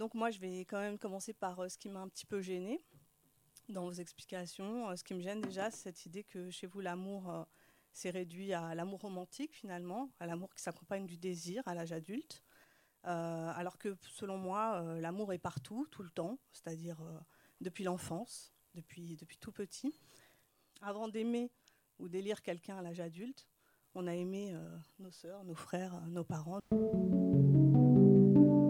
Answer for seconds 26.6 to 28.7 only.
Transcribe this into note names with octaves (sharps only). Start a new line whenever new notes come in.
A3
F#3
C#4
C#3
D#4
B3
G3
G3
D4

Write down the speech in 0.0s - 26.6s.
donc moi, je vais quand même commencer par ce qui m'a un petit peu gêné dans vos explications. ce qui me gêne déjà, c'est cette idée que chez vous, l'amour s'est réduit à l'amour romantique, finalement, à l'amour qui s'accompagne du désir à l'âge adulte. alors que selon moi, l'amour est partout, tout le temps, c'est-à-dire depuis l'enfance, depuis, depuis tout petit. Avant d'aimer ou d'élire quelqu'un à l'âge adulte, on a aimé euh, nos sœurs, nos frères, nos parents,